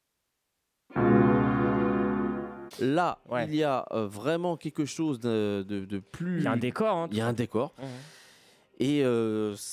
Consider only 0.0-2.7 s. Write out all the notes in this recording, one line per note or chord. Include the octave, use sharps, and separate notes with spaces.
C#2 B2 G#3 F4